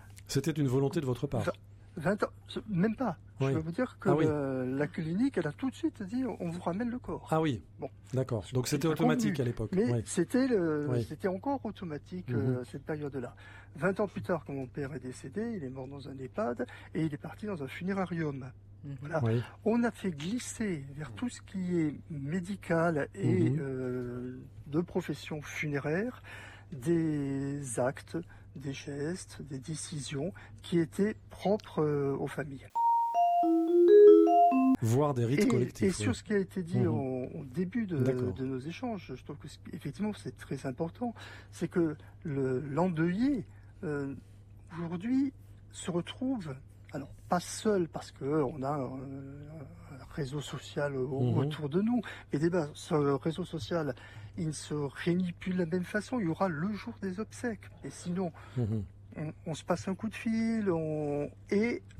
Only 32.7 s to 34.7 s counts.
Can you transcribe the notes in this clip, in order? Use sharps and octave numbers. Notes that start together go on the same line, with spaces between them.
A#5
F5
E4
F4
G#4
E4
F5
C4